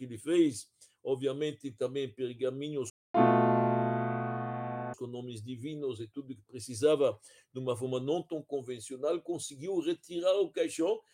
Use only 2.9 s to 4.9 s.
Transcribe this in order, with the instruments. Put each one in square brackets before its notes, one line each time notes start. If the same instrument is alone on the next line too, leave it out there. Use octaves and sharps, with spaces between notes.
[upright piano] B2 A3 F4